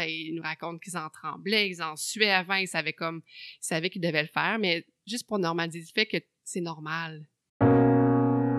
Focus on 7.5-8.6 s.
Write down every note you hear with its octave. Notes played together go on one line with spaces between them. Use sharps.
B2 A#3 C#4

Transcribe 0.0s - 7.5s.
ils nous racontent qu'ils en tremblaient, ils en suaient avant, ils savaient comme ils savaient qu'ils devaient le faire, mais juste pour normaliser le fait que c'est normal